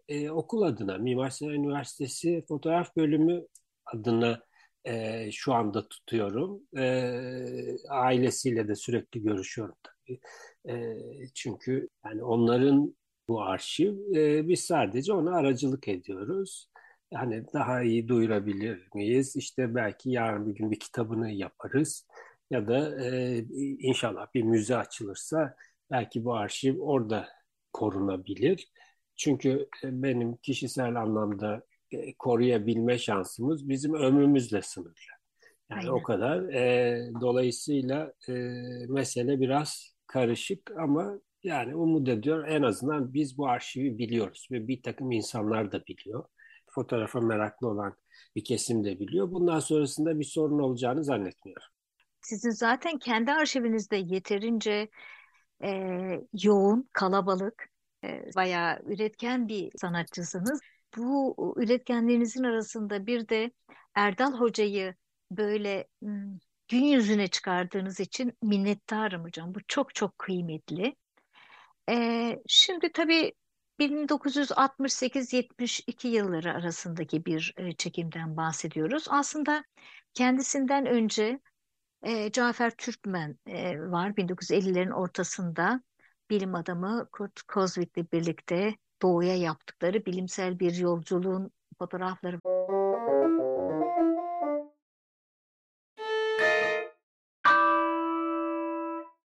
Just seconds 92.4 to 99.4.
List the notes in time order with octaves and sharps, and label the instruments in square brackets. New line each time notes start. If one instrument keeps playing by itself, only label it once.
[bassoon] F#3
G3
A#3
C#3
E4
C3
F#2
D#3
F4
E4
F4
D4
[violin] A4
[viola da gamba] F4 A#4 D#5 [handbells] A6
[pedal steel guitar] E4 D5 B5 D6 G6